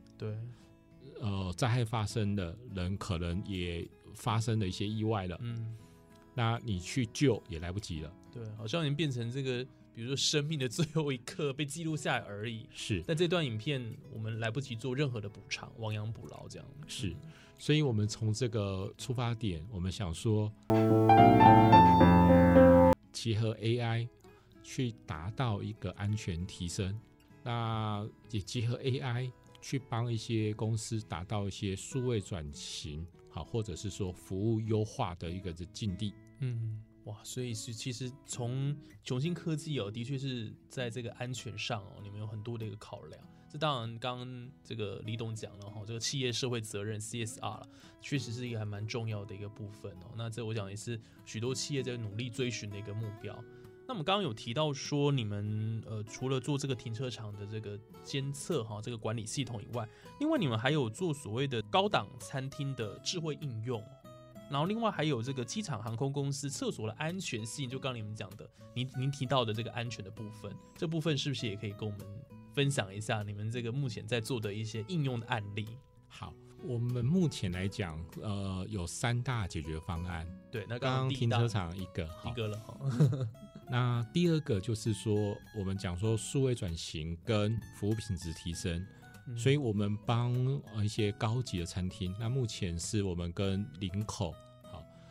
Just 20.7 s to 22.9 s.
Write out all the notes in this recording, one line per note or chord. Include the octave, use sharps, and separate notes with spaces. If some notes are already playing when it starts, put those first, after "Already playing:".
Already playing: A2 A3
A2
G5
B1 F5
A5
A2 G5
F2 A5
F2
C4
C4